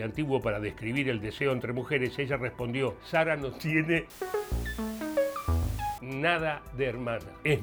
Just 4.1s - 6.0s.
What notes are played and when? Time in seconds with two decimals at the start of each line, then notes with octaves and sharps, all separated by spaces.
4.22 F#4
4.34 G#4
4.52 A#1
4.66 A6
4.78 A3
5.01 D#4
5.17 C#5
5.36 D6
5.48 E2
5.62 G#1
5.79 G#5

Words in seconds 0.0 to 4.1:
antiguo para describir el deseo entre mujeres, ella respondió, Sara no tiene